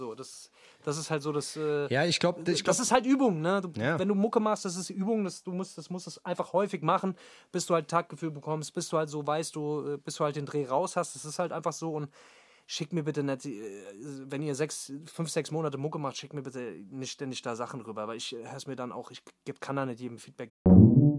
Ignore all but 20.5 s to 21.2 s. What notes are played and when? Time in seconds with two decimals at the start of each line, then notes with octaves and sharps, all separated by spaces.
20.66 F#2
20.76 A2
20.86 B2
20.96 D3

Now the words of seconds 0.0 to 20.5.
So, das, das ist halt so das. Äh, Ja, ich glaube, glaub, das ist halt Übung, ne? Du, Ja. Wenn du Mucke machst, das ist Übung, das, du musst, das musst es einfach häufig machen, bis du halt Taktgefühl bekommst, bis du halt so weißt, du, äh, bis du halt den Dreh raus hast. Das ist halt einfach so und schickt mir bitte nicht, äh, wenn ihr sechs, fünf, sechs Monate Mucke macht, schickt mir bitte nicht ständig da Sachen rüber, weil ich höre es mir dann auch, ich geb- kann da nicht jedem Feedback